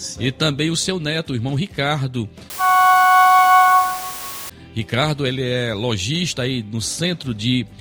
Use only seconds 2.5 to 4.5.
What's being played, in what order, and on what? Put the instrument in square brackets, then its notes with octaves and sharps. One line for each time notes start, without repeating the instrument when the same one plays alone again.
[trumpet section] F#5 C#6